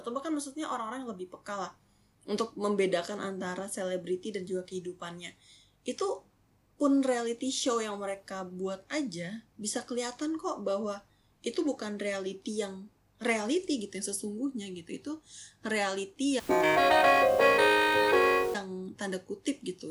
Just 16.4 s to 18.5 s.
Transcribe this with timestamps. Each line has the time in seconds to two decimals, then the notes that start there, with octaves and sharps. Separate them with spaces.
16.49 F3 D#4 F#4
16.62 D#3
16.71 D#5
16.76 C#4 C#5 F5
16.90 D#4 D#5 F#5
17.03 C#4 C#5 F5
17.22 C5 D#5
17.39 C#4 A#4 C#5
17.58 D#4 G#4 C5
17.94 G#4 C5
18.12 C#4 F#4 A#4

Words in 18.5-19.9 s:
yang tanda kutip gitu